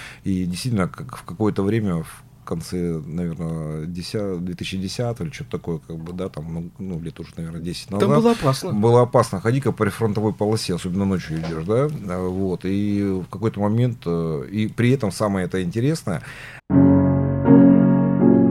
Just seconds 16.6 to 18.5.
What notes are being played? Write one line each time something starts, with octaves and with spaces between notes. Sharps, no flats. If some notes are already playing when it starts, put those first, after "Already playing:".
F#1 F#2 C#3
F#2 C#3 A#3 C#4 A#4
A#2 F#3 A#3 C#4 G#4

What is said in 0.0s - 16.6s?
И действительно, как в какое-то время, в конце, наверное, 10, 2010 или что-то такое, как бы, да, там, ну, ну, лет уже, наверное, 10 назад. Там было опасно. Было опасно. Ходи-ка по прифронтовой полосе, особенно ночью идешь, да, вот, и в какой-то момент, э, и при этом самое это интересное,